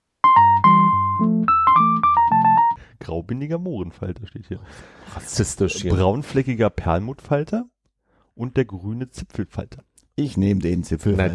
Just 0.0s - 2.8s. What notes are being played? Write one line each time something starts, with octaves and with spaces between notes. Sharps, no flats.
C6
G2 A#5
E3 G3 C6
G2
F3 A3
E2 E6
C6
E3 A3 D6
E2 D6
A#5
C3 F3 A3 A5
A5
A#5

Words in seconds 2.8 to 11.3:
graubindiger Mohrenfalter steht hier. Rassistisch hier. Braunfleckiger Perlmuttfalter und der grüne Zipfelfalter. Ich nehme den Zipfelfalter.